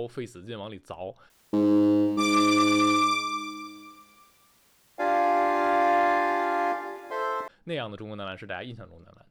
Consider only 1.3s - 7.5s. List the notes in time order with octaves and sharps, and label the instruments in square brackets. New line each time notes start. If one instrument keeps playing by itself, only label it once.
[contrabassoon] G#2
[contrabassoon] G#2 [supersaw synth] D6
[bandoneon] D4 F4 G4 D5 F5 G#5
A4 C5 E5 C6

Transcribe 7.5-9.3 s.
那样的中国男篮是大家印象中的男篮。